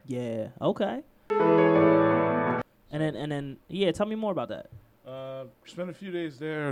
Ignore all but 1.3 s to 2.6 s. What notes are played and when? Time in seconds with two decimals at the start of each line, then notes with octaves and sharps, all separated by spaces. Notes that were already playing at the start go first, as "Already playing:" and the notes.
Already playing: G#3 G#4 A4
1.39 E3 B4
1.58 C#5
1.75 A2 D5
2.11 B3
2.46 B2